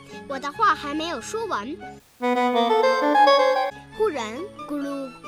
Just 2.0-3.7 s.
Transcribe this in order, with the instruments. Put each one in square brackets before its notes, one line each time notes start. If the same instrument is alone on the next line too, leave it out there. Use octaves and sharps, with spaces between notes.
[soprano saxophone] B3
B3
A#3
A4
C5
D4
G#5
C#5
C5
G5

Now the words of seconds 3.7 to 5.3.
忽然咕噜